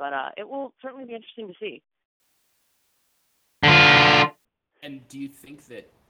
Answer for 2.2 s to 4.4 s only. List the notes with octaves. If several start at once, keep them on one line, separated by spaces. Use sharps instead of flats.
D3 F4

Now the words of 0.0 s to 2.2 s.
but uh, it will certainly be interesting to see.